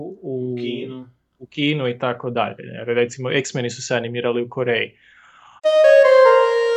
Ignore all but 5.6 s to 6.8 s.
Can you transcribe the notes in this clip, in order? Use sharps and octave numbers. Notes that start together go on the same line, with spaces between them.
D#5
C#5
C5
A#4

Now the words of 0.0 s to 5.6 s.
u, Kinu. u Kinu i tako dalje. Recimo X-meni su se animirali u Koreji